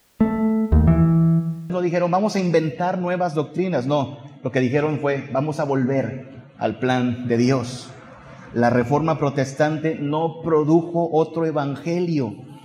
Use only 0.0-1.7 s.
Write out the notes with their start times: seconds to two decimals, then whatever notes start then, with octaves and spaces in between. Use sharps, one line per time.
0.21 A3
0.72 D#2
0.87 E3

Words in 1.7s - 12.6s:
no dijeron, vamos a inventar nuevas doctrinas, no, lo que dijeron fue, vamos a volver al plan de Dios. La reforma protestante no produjo otro evangelio,